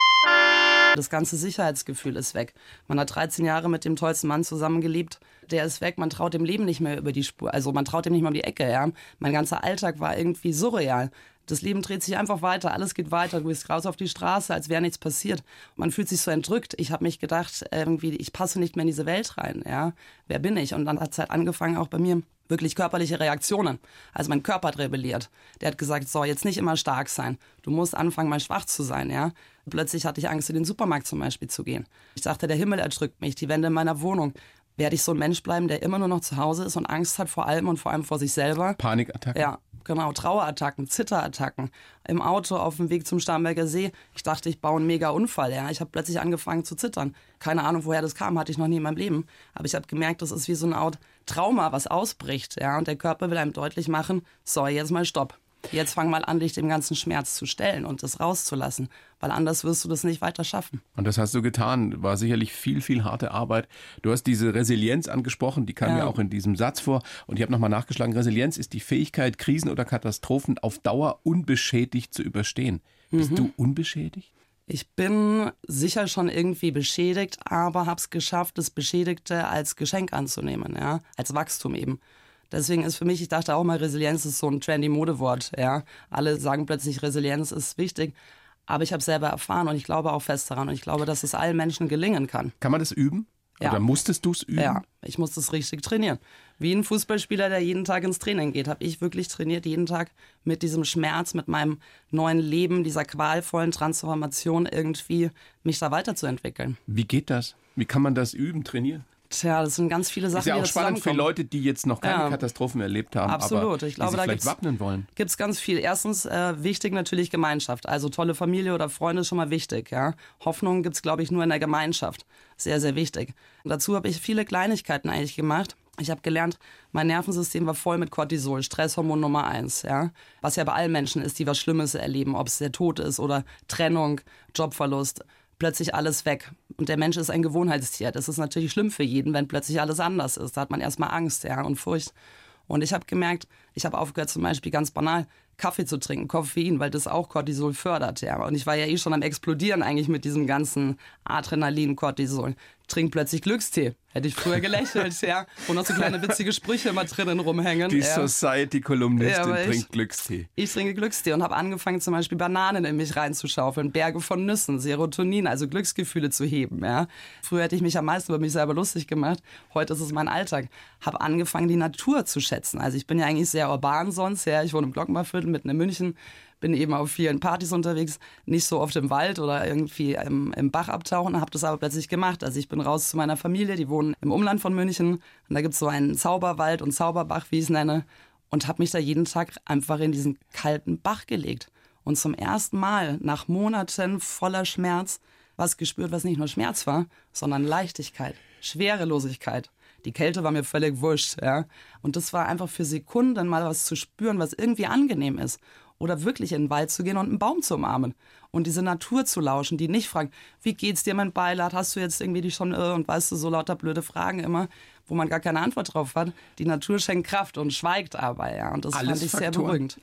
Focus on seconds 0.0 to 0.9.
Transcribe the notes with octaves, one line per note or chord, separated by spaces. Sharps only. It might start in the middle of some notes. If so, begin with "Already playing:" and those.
Already playing: C6
G3 D4 F4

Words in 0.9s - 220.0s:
Das ganze Sicherheitsgefühl ist weg. Man hat 13 Jahre mit dem tollsten Mann zusammengelebt. Der ist weg. Man traut dem Leben nicht mehr über die Spur. Also man traut dem nicht mehr um die Ecke. Ja, mein ganzer Alltag war irgendwie surreal. Das Leben dreht sich einfach weiter, alles geht weiter. Du bist raus auf die Straße, als wäre nichts passiert. Man fühlt sich so entrückt. Ich habe mich gedacht, irgendwie, ich passe nicht mehr in diese Welt rein. Ja, wer bin ich? Und dann hat es halt angefangen, auch bei mir wirklich körperliche Reaktionen. Also mein Körper hat rebelliert. Der hat gesagt, so, jetzt nicht immer stark sein. Du musst anfangen, mal schwach zu sein, ja. Plötzlich hatte ich Angst, in den Supermarkt zum Beispiel zu gehen. Ich dachte, der Himmel erdrückt mich, die Wände in meiner Wohnung. Werde ich so ein Mensch bleiben, der immer nur noch zu Hause ist und Angst hat vor allem und vor allem vor sich selber? Panikattacken? Ja, genau. Trauerattacken, Zitterattacken. Im Auto auf dem Weg zum Starnberger See. Ich dachte, ich baue einen mega Unfall. Ja. Ich habe plötzlich angefangen zu zittern. Keine Ahnung, woher das kam, hatte ich noch nie in meinem Leben. Aber ich habe gemerkt, das ist wie so eine Art Trauma, was ausbricht. Ja. Und der Körper will einem deutlich machen, so, jetzt mal Stopp. Jetzt fang mal an, dich dem ganzen Schmerz zu stellen und das rauszulassen, weil anders wirst du das nicht weiter schaffen. Und das hast du getan. War sicherlich viel, viel harte Arbeit. Du hast diese Resilienz angesprochen, die kam ja, ja auch in diesem Satz vor. Und ich habe nochmal nachgeschlagen. Resilienz ist die Fähigkeit, Krisen oder Katastrophen auf Dauer unbeschädigt zu überstehen. Bist mhm. du unbeschädigt? Ich bin sicher schon irgendwie beschädigt, aber habe es geschafft, das Beschädigte als Geschenk anzunehmen, ja, als Wachstum eben. Deswegen ist für mich, ich dachte auch mal, Resilienz ist so ein trendy Modewort. Ja, alle sagen plötzlich, Resilienz ist wichtig. Aber ich habe selber erfahren und ich glaube auch fest daran und ich glaube, dass es allen Menschen gelingen kann. Kann man das üben? Ja. Oder musstest du es üben? Ja, ich musste es richtig trainieren. Wie ein Fußballspieler, der jeden Tag ins Training geht, habe ich wirklich trainiert, jeden Tag mit diesem Schmerz, mit meinem neuen Leben, dieser qualvollen Transformation irgendwie mich da weiterzuentwickeln. Wie geht das? Wie kann man das üben, trainieren? Tja, das sind ganz viele Sachen, ist ja auch spannend für Leute, die jetzt noch keine ja, Katastrophen erlebt haben, absolut. aber ich glaube, die da vielleicht wappnen wollen. Gibt es ganz viel. Erstens äh, wichtig natürlich Gemeinschaft. Also tolle Familie oder Freunde ist schon mal wichtig. Ja? Hoffnung gibt es, glaube ich, nur in der Gemeinschaft. Sehr, sehr wichtig. Und dazu habe ich viele Kleinigkeiten eigentlich gemacht. Ich habe gelernt, mein Nervensystem war voll mit Cortisol, Stresshormon Nummer eins, ja. Was ja bei allen Menschen ist, die was Schlimmes erleben, ob es der Tod ist oder Trennung, Jobverlust plötzlich alles weg. Und der Mensch ist ein Gewohnheitstier. Das ist natürlich schlimm für jeden, wenn plötzlich alles anders ist. Da hat man erstmal Angst ja, und Furcht. Und ich habe gemerkt, ich habe aufgehört zum Beispiel ganz banal Kaffee zu trinken, Koffein, weil das auch Cortisol fördert. Ja. Und ich war ja eh schon am Explodieren eigentlich mit diesem ganzen Adrenalin, Cortisol. Trink plötzlich Glückstee. Hätte ich früher gelächelt, ja. Wo noch so kleine witzige Sprüche immer drinnen rumhängen. Die ja. Society-Kolumnistin ja, trinkt Glückstee. Ich trinke Glückstee und habe angefangen zum Beispiel Bananen in mich reinzuschaufeln, Berge von Nüssen, Serotonin, also Glücksgefühle zu heben, ja. Früher hätte ich mich am meisten über mich selber lustig gemacht. Heute ist es mein Alltag. Habe angefangen, die Natur zu schätzen. Also ich bin ja eigentlich sehr urban sonst, ja. Ich wohne im Glockenbachviertel mitten in München bin eben auf vielen Partys unterwegs, nicht so oft im Wald oder irgendwie im, im Bach abtauchen, habe das aber plötzlich gemacht. Also ich bin raus zu meiner Familie, die wohnen im Umland von München und da gibt es so einen Zauberwald und Zauberbach, wie ich es nenne, und habe mich da jeden Tag einfach in diesen kalten Bach gelegt. Und zum ersten Mal nach Monaten voller Schmerz was gespürt, was nicht nur Schmerz war, sondern Leichtigkeit, Schwerelosigkeit. Die Kälte war mir völlig wurscht, ja. Und das war einfach für Sekunden mal was zu spüren, was irgendwie angenehm ist oder wirklich in den Wald zu gehen und einen Baum zu umarmen und diese Natur zu lauschen, die nicht fragt, wie geht's dir, mein Beileid, hast du jetzt irgendwie dich schon irre und weißt du, so lauter blöde Fragen immer, wo man gar keine Antwort drauf hat. Die Natur schenkt Kraft und schweigt aber, ja, und das alles fand ich Faktoren, sehr beruhigend.